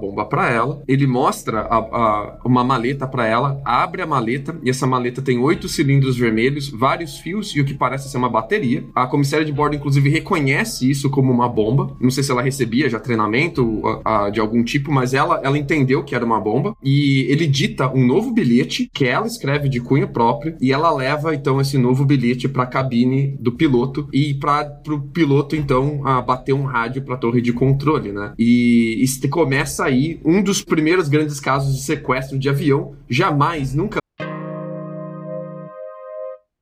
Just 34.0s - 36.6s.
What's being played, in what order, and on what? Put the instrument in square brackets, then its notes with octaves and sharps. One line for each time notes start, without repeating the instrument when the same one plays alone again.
[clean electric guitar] D#3 F#3 [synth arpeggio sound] C5 D#5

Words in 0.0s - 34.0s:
bomba para ela. Ele mostra a, a, uma maleta para ela, abre a maleta e essa maleta tem oito cilindros vermelhos, vários fios e o que parece ser uma bateria. A comissária de bordo, inclusive, reconhece isso como uma bomba. Não sei se ela recebia já treinamento a, de algum tipo, mas ela, ela entendeu que era uma bomba e ele dita um novo bilhete que ela escreve de cunho próprio e ela leva então esse novo bilhete para a cabine do piloto e para o piloto então bater um rádio para a torre de controle, né? E, e começa aí um dos primeiros grandes casos de sequestro de avião, jamais, nunca